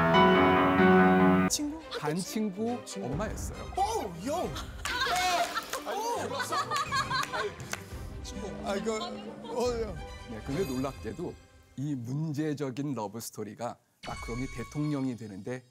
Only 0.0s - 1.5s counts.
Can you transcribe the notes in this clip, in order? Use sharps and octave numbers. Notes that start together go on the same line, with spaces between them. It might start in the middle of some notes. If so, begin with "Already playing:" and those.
Already playing: E2
F#3 F#5 B5
F#2
F#2
F#3
F#2
F#2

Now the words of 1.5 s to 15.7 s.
친구? 반 친구 엄마였어요. 오, 요. 아 이거 어, 네, 근데 놀랍게도 이 문제적인 러브 스토리가 마크롱이 대통령이 되는데